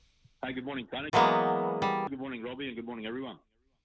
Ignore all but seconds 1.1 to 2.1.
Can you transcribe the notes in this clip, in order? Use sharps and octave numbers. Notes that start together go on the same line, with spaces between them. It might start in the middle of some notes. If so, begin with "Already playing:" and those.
E3 F#3 G#3 A#3 B3
G3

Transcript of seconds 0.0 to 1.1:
Hey, good morning, Tony.